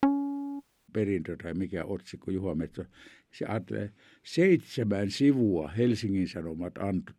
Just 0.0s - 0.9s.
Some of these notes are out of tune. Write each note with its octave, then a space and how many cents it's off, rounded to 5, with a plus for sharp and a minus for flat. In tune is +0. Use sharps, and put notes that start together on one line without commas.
C#4 +25